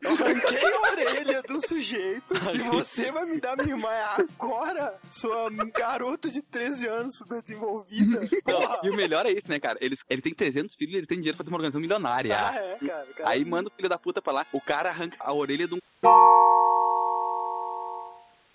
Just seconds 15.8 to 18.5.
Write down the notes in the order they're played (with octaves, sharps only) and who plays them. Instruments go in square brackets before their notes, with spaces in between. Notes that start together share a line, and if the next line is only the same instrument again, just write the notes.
[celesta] F#4 A#4 F5 A5 A#5 C#6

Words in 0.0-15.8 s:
Eu arranquei a orelha do sujeito. e você vai me dar minha irmã agora? Sua garota de 13 anos super desenvolvida. Não, Porra. e o melhor é isso, né, cara? Ele, ele tem 300 filhos e ele tem dinheiro pra ter uma organização milionária. Ah, é, cara, cara. Aí manda o filho da puta pra lá, o cara arranca a orelha de um